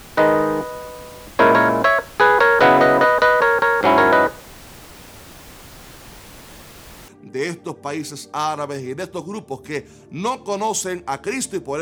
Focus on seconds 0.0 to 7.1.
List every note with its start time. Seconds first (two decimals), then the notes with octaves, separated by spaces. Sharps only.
0.17 D#3 G#3 D#4 B4 D#5
1.39 A#2 G#3 C#4 E4 A#4 C#5
1.55 A#4 C#5
1.84 C#5 E5
2.20 G#4 B4
2.40 A#4 C#5
2.61 C#3 F#3 B3 E4 B4 D#5
2.81 B4 D#5
3.01 B4 D#5
3.22 B4 D#5
3.42 A#4 C#5
3.62 A#4 C#5
3.83 G#2 F#3 C#4 E4
3.98 A#4 C#5
4.12 B4 D#5